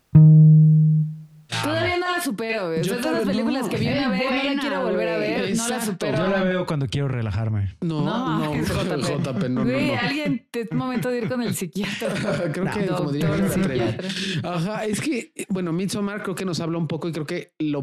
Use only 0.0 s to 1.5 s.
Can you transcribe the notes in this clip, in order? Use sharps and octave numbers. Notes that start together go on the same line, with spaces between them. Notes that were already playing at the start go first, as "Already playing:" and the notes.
D#3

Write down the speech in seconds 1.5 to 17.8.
Todavía no la supero. Yo de las películas que viene a ver, no la quiero volver a ver, no la supero. Yo la veo cuando quiero relajarme. No, no, no JP, no, no, alguien, es momento de ir con el psiquiatra. creo que como diría Ajá, es que, bueno, Midsommar creo que nos habla un poco y creo que lo